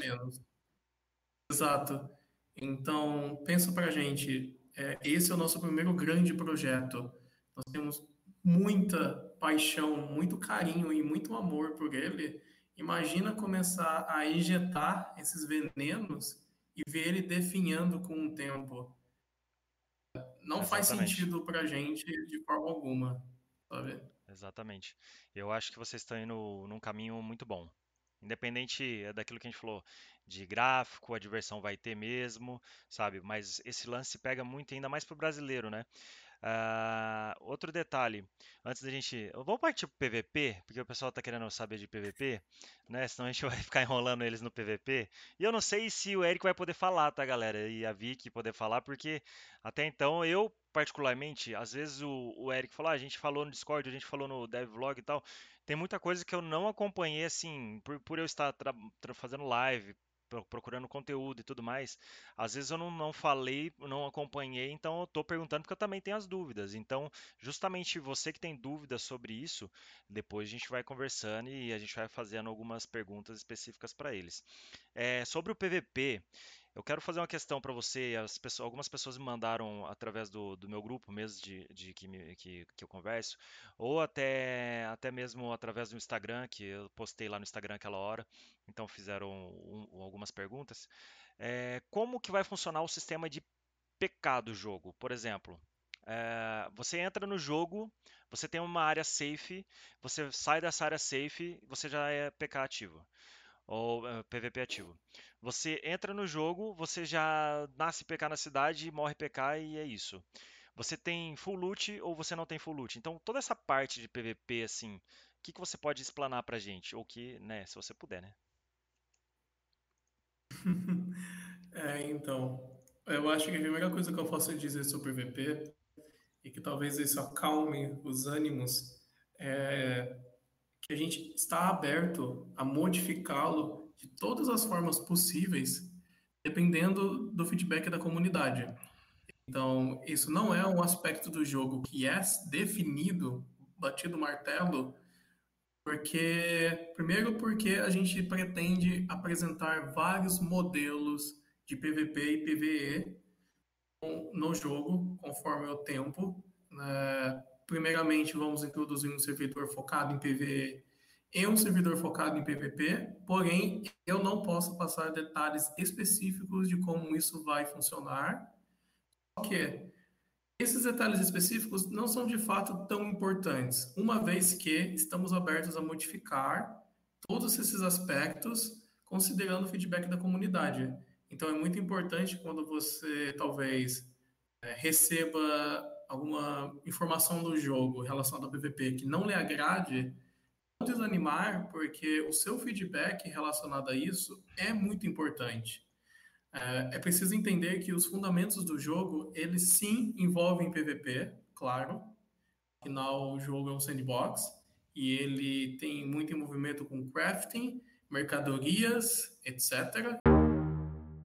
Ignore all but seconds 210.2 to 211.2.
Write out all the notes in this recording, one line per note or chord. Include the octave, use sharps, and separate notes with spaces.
D#2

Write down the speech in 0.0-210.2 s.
menos. Exato. Então, pensa para a gente, é, esse é o nosso primeiro grande projeto. Nós temos muita paixão, muito carinho e muito amor por ele. Imagina começar a injetar esses venenos e ver ele definhando com o tempo. Não Exatamente. faz sentido para a gente de forma alguma, sabe? Exatamente. Eu acho que vocês estão indo num caminho muito bom. Independente é daquilo que a gente falou, de gráfico, a diversão vai ter mesmo, sabe? Mas esse lance pega muito, ainda mais pro brasileiro, né? Uh, outro detalhe, antes da gente. Vamos partir pro PVP, porque o pessoal tá querendo saber de PVP, né? Senão a gente vai ficar enrolando eles no PVP. E eu não sei se o Eric vai poder falar, tá, galera? E a Vicky poder falar, porque até então eu particularmente, às vezes o, o Eric falou, ah, a gente falou no Discord, a gente falou no Devlog e tal. Tem muita coisa que eu não acompanhei, assim, por, por eu estar fazendo live, procurando conteúdo e tudo mais. Às vezes eu não, não falei, não acompanhei, então eu estou perguntando porque eu também tenho as dúvidas. Então, justamente você que tem dúvidas sobre isso, depois a gente vai conversando e a gente vai fazendo algumas perguntas específicas para eles. É, sobre o PVP, eu quero fazer uma questão para você. Pessoas, algumas pessoas me mandaram através do, do meu grupo mesmo de, de que, me, que, que, eu converso, ou até, até mesmo através do Instagram, que eu postei lá no Instagram aquela hora. Então fizeram um, algumas perguntas. É, como que vai funcionar o sistema de PK do jogo? Por exemplo, é, você entra no jogo, você tem uma área safe, você sai dessa área safe, você já é PK ativo ou uh, eh, PVP ativo. Você entra no jogo, você já nasce PK na cidade, morre PK e é isso. Você tem full loot ou você não tem full loot. Então toda essa parte de PVP assim, o que, que você pode explanar pra gente? Ou que, né, se você puder, né? é, então, eu acho que a primeira coisa que eu posso dizer sobre PVP e que talvez isso acalme os ânimos é que a gente está aberto a modificá-lo de todas as formas possíveis, dependendo do feedback da comunidade. Então, isso não é um aspecto do jogo que é definido, batido martelo, porque primeiro porque a gente pretende apresentar vários modelos de PVP e PVE no jogo, conforme o tempo. Né? Primeiramente, vamos introduzir um servidor focado em PVE e um servidor focado em PVP, porém, eu não posso passar detalhes específicos de como isso vai funcionar. Só que esses detalhes específicos não são de fato tão importantes, uma vez que estamos abertos a modificar todos esses aspectos considerando o feedback da comunidade. Então, é muito importante quando você talvez é, receba alguma informação do jogo relacionada ao PVP que não lhe agrade, não desanimar, porque o seu feedback relacionado a isso é muito importante. É, é preciso entender que os fundamentos do jogo, eles sim envolvem PVP, claro. Afinal, o jogo é um sandbox e ele tem muito envolvimento com crafting, mercadorias, etc.